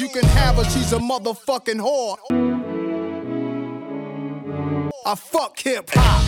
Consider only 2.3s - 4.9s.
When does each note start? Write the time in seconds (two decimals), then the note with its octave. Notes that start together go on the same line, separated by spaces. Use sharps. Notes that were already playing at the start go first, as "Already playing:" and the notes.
Already playing: F#2 E3 B3
2.65 F#2 E3 A3 E4
3.24 B2 G#3 C#4 E4
3.84 D3 G#3 C#4
4.43 F#2 D3 G#3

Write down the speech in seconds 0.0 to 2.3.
You can have her, she's a motherfucking whore.